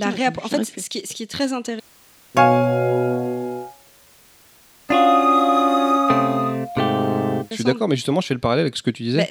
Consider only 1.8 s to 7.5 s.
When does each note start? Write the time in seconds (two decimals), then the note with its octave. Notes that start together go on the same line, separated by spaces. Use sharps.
2.37 B2 C#5 F5 G#5
4.90 C#4 D4 F4 F#4 F5 D#6
6.10 C3 A3 C4
6.77 G#2 C3 A3 G4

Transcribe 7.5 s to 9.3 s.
Je suis d'accord, mais justement, je fais le parallèle avec ce que tu disais Bah,